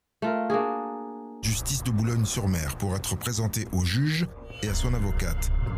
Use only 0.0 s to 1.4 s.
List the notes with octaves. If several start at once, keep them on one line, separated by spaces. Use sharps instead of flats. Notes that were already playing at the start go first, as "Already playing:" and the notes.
A3 F4 A#4
A#3 D4 F#4 G#4